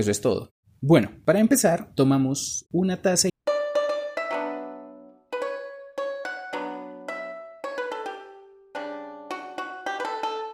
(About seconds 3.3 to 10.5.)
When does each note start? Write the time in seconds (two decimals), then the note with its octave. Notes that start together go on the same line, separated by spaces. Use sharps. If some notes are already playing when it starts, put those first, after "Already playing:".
3.47 D5
3.75 D5
3.89 D5
4.17 E5
4.31 F#3 B3 D4
5.33 B4
5.42 C#5
5.98 C#5
6.25 F#5
6.53 F#3 B3 D4
7.08 E5
7.64 C#5
7.78 B4
7.92 A4
8.06 G4
8.75 C#3 G3 D4
9.31 F#4
9.58 F#4
9.86 G4
10.00 B4
10.05 A4
10.23 A4